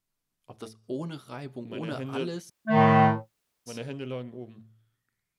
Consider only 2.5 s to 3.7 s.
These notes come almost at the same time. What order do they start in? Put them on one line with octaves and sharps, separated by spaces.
A3 D#3 A2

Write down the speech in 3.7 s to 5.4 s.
meine Hände lagen oben.